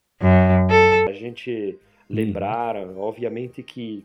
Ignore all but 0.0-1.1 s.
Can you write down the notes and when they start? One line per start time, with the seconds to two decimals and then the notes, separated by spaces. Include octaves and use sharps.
0.22 F#2
0.70 A4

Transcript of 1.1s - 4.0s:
a gente lembrar, uhum. obviamente que,